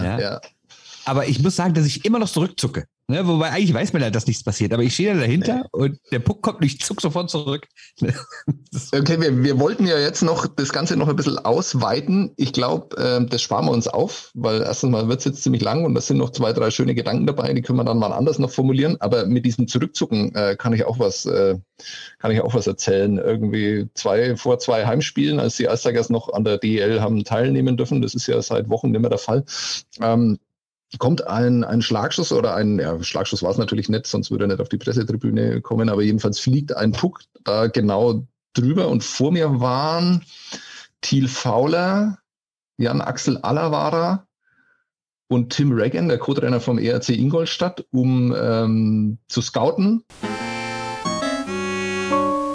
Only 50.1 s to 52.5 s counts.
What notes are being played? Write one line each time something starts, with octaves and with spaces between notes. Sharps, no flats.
A2 G#3 C4 A4
A#2
F2 A2 D#5 C#6
C4 C#4 E5
G2 C#4 F#4
D4 C#5 C#6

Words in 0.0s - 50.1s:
Ja. ja. Aber ich muss sagen, dass ich immer noch zurückzucke. Ne, wobei eigentlich weiß man ja, dass nichts passiert, aber ich stehe da dahinter nee. und der Puck kommt nicht zuck sofort zurück. okay, wir, wir wollten ja jetzt noch das Ganze noch ein bisschen ausweiten. Ich glaube, äh, das sparen wir uns auf, weil erstens mal wird es jetzt ziemlich lang und da sind noch zwei, drei schöne Gedanken dabei, die können wir dann mal anders noch formulieren. Aber mit diesem Zurückzucken äh, kann ich auch was, äh, kann ich auch was erzählen. Irgendwie zwei, vor zwei Heimspielen, als die Eistagers noch an der DL haben teilnehmen dürfen, das ist ja seit Wochen nicht mehr der Fall. Ähm, kommt ein, ein Schlagschuss oder ein, ja, Schlagschuss war es natürlich nicht, sonst würde er nicht auf die Pressetribüne kommen, aber jedenfalls fliegt ein Puck da genau drüber und vor mir waren Thiel Fauler, Jan Axel Allerwara und Tim Regan, der Co-Trainer vom ERC Ingolstadt, um ähm, zu scouten.